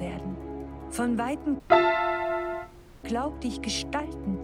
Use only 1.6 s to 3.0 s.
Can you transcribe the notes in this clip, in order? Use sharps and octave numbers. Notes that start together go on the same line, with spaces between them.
F4 E5 A5